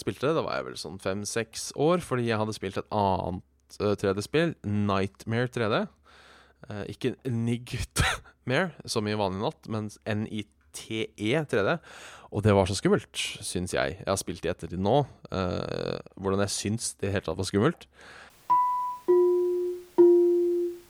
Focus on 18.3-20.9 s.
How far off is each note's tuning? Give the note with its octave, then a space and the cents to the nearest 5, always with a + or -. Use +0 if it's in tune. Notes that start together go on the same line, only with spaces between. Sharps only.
B5 +10
F4 +35
F4 +0